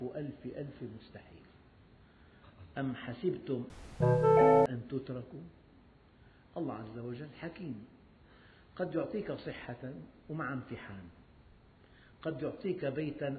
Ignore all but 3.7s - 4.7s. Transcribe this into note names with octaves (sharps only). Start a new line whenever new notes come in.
B2 D#3 B4
A4
C4 C#5 F5